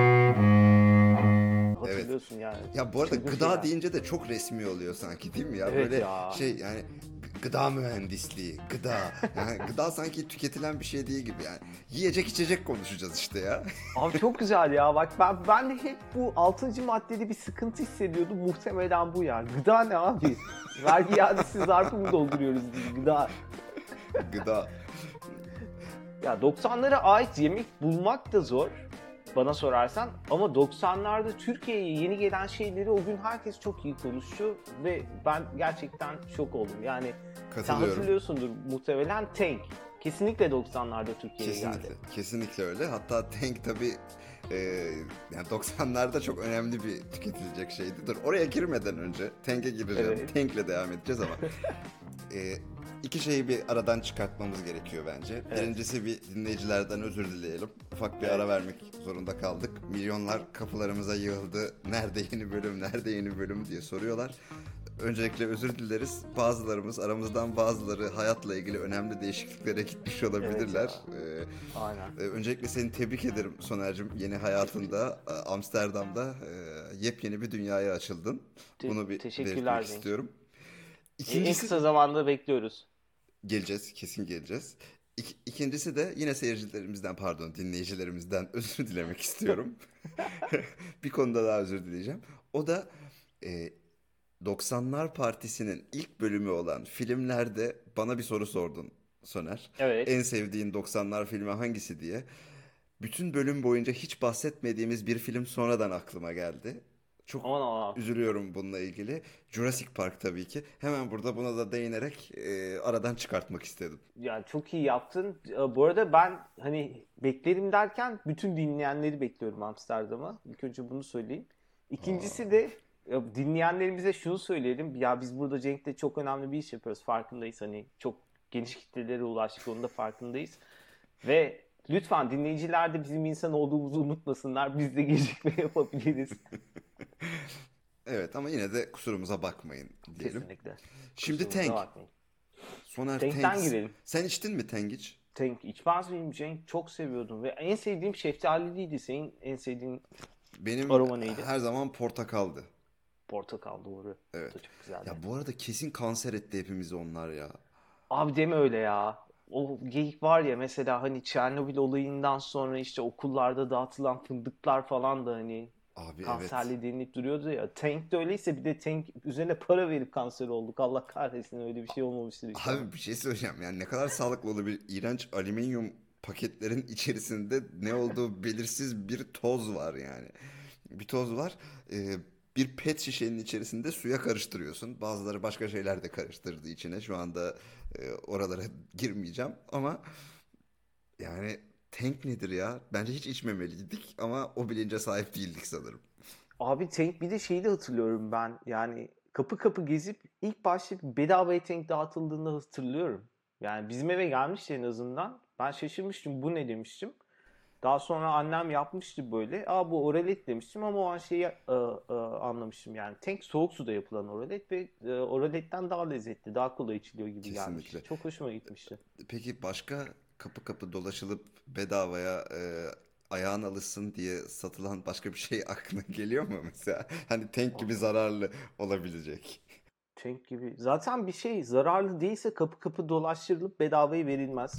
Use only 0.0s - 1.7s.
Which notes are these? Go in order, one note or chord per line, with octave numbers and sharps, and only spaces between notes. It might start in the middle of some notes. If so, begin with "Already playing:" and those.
Already playing: B2
G#2
G#2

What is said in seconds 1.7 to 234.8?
Hatırlıyorsun yani. Ya bu arada Çılgın gıda şeyler. deyince de çok resmi oluyor sanki değil mi ya? Evet Böyle ya. şey yani gıda mühendisliği, gıda. Yani gıda sanki tüketilen bir şey değil gibi yani. Yiyecek içecek konuşacağız işte ya. Abi çok güzel ya. Bak ben ben de hep bu altıncı maddede bir sıkıntı hissediyordum. Muhtemelen bu ya. Gıda ne abi? Vergi iadesi zarfı mı dolduruyoruz biz gıda? Gıda. Ya 90'lara ait yemek bulmak da zor bana sorarsan ama 90'larda Türkiye'ye yeni gelen şeyleri o gün herkes çok iyi konuştu ve ben gerçekten şok oldum. Yani sen hatırlıyorsundur muhtemelen Tank. Kesinlikle 90'larda Türkiye'ye Kesinlikle. geldi. Kesinlikle öyle. Hatta Tank tabii e, yani 90'larda çok önemli bir tüketilecek şeydi. Dur oraya girmeden önce Tank'e gireceğim. Evet. Tank'le devam edeceğiz ama e, iki şeyi bir aradan çıkartmamız gerekiyor bence. Evet. Birincisi bir dinleyicilerden özür dileyelim. Ufak bir Evet. ara vermek zorunda kaldık. Milyonlar kapılarımıza yığıldı. Nerede yeni bölüm, nerede yeni bölüm diye soruyorlar. Öncelikle özür dileriz. Bazılarımız, aramızdan bazıları hayatla ilgili önemli değişikliklere gitmiş olabilirler. Ee, Aynen. ee, Öncelikle seni tebrik ederim Soner'cim. Yeni hayatında e, Amsterdam'da e, yepyeni bir dünyaya açıldın. Te- Bunu bir teşekkürler istiyorum. En İkincisi kısa zamanda bekliyoruz. geleceğiz, kesin geleceğiz. İk- İkincisi de yine seyircilerimizden pardon dinleyicilerimizden özür dilemek istiyorum. bir konuda daha özür dileyeceğim. O da e, 90'lar Partisi'nin ilk bölümü olan filmlerde bana bir soru sordun Soner. Evet. En sevdiğin 90'lar filmi hangisi diye. Bütün bölüm boyunca hiç bahsetmediğimiz bir film sonradan aklıma geldi. Çok Aman aman. üzülüyorum bununla ilgili. Jurassic Park tabii ki. Hemen burada buna da değinerek e, aradan çıkartmak istedim. Yani çok iyi yaptın. Ee, Bu arada ben hani beklerim derken bütün dinleyenleri bekliyorum Amsterdam'a. İlk önce bunu söyleyeyim. İkincisi de ya dinleyenlerimize şunu söyleyelim. Ya biz burada Cenk'le çok önemli bir iş yapıyoruz. Farkındayız. Hani çok geniş kitlelere ulaştık. Onun da farkındayız. Ve lütfen dinleyiciler de bizim insan olduğumuzu unutmasınlar. Biz de gecikme yapabiliriz. Evet ama yine de kusurumuza bakmayın diyelim. Kesinlikle. Şimdi Kusurumuza Tank. bakmayın. Soner Tank'ten Tank. girelim. Sen içtin mi Tank hiç? Tank içmez miyim Cenk? Çok seviyordum. Ve en sevdiğim şeftaliliydi. Senin en sevdiğin Benim Aroma neydi? her zaman portakaldı. Portakal doğru. Evet. Çok güzeldi. Ya bu arada kesin kanser etti hepimizi onlar ya. Abi deme öyle ya. O geyik var ya mesela hani Çernobil olayından sonra işte okullarda dağıtılan fındıklar falan da hani Abi evet. kanserli denilip duruyordu ya. Tank de öyleyse bir de Tank üzerine para verip kanser olduk. Allah kahretsin öyle bir şey olmamıştır inşallah. Abi bir şey söyleyeceğim yani ne kadar sağlıklı olabilir. İğrenç alüminyum paketlerin içerisinde ne olduğu belirsiz bir toz var yani. Bir toz var. Ee, bir pet şişenin içerisinde suya karıştırıyorsun. Bazıları başka şeyler de karıştırdı içine. Şu anda e, oralara girmeyeceğim ama yani tank nedir ya? Bence hiç içmemeliydik ama o bilince sahip değildik sanırım. Abi Tank bir de şeyi de hatırlıyorum ben. Yani kapı kapı gezip ilk başta bedava Tank dağıtıldığını hatırlıyorum. Yani bizim eve gelmişti en azından. Ben şaşırmıştım bu ne demiştim. Daha sonra annem yapmıştı böyle. Aa bu oralet demiştim ama o an şeyi e, e, anlamıştım yani. Tank soğuk suda yapılan oralet ve e, oraletten daha lezzetli, daha kolay içiliyor gibi Kesinlikle. gelmişti. Çok hoşuma gitmişti. Peki başka kapı kapı dolaşılıp bedavaya e, ayağın alışsın diye satılan başka bir şey aklına geliyor mu mesela? Hani tank gibi zararlı olabilecek. Tank gibi. Zaten bir şey zararlı değilse kapı kapı dolaştırılıp bedavaya verilmez.